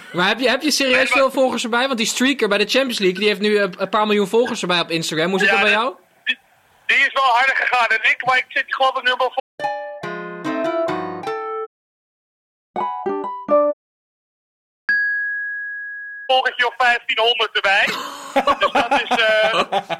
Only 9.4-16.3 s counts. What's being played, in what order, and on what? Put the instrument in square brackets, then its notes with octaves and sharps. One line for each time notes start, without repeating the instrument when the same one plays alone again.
[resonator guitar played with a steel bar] D5 G#5
F3 G#3
A3 C4 D#4
E4 F4
G2 F3 D#4 F#4
A4 G5
[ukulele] F#5 G#5 B5
D4 G4
B5
D4 D5
[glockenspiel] G#6